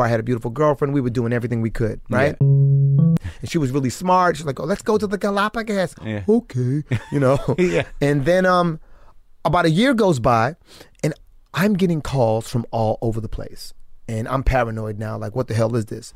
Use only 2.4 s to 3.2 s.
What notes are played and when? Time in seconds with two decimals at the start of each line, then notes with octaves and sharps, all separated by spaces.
2.41 C#3
2.99 E3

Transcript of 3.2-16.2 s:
Yeah. And she was really smart. She's like, "Oh, let's go to the Galapagos." Yeah. Okay, you know. Yeah. And then um, about a year goes by, and I'm getting calls from all over the place. And I'm paranoid now. Like, what the hell is this?